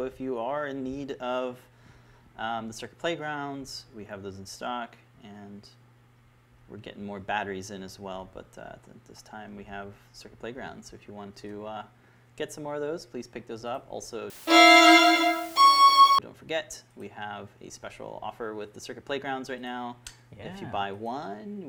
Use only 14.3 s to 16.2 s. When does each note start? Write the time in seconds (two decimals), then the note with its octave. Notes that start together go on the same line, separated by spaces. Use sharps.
14.48 E4 F5
15.57 C#6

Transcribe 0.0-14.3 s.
if you are in need of um, the circuit playgrounds, we have those in stock, and we're getting more batteries in as well. But uh, th- this time we have circuit playgrounds. So if you want to uh, get some more of those, please pick those up. Also,